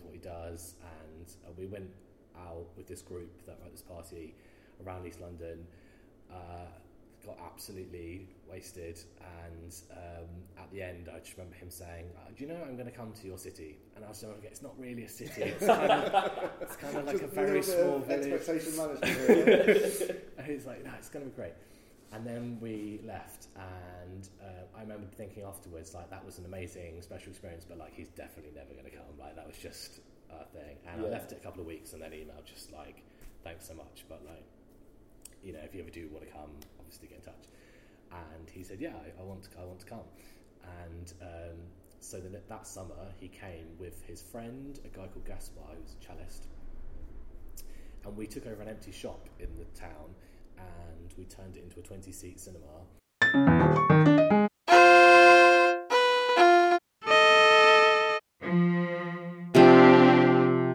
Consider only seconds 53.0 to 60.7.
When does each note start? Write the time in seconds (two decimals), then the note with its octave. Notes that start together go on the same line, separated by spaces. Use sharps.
53.22 A6
53.34 C#3
53.47 E2
53.60 D#1
53.76 C#6
53.90 D#3
54.06 D4
54.18 D#5
54.30 G#3
54.68 F4 C5
55.91 B4
56.36 F4
57.05 A4 D#5
58.43 F3
59.55 C3 F3 C4 D4 G4